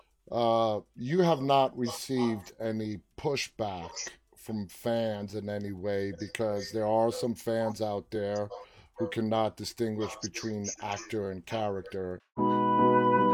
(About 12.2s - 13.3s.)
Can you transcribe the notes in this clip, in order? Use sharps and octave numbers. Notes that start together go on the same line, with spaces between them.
B2 G#3 B3 D#4 B4 B5
B2 G#3 B3 D#4
G3 B3 D#4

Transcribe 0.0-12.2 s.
Uh, you have not received any pushback from fans in any way because there are some fans out there who cannot distinguish between actor and character.